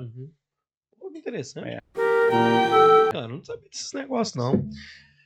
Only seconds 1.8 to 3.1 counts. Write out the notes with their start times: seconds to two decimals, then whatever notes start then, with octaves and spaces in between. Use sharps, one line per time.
1.97 G4 A#4
2.31 A#2 G4 G5 A#5
2.72 A4 E6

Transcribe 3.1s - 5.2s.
cara. Não sabia desses negócios, não.